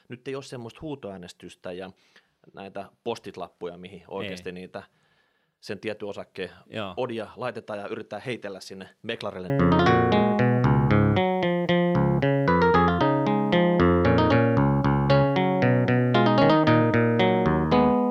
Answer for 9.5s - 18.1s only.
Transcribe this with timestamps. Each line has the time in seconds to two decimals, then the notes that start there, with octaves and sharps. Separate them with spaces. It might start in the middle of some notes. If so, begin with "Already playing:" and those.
Already playing: C#3
9.59 F2
9.72 D#4
9.79 F4
9.86 A#2 F#4
10.12 G#3
10.39 B2
10.64 C#2
10.91 G#2
11.16 F#3
11.43 F3
11.69 F3
11.95 C#2
12.22 C#3
12.48 F2 B4
12.62 A#4
12.74 F2 G#4
12.88 F4
13.01 C#3 D#4
13.27 G#3
13.52 F3
13.80 F2
14.05 A#2 C#4
14.18 D#4
14.30 A#2 C#4
14.57 C#2
14.84 C#2
15.10 C#3 C#4
15.36 F#3
15.62 B2
15.88 B2
16.14 G#3 F4
16.26 D#4
16.38 D#3 C#4
16.50 D#4
16.67 A#2 D#4
16.94 A#2
17.19 F#3
17.46 D#2
17.71 G#3 B3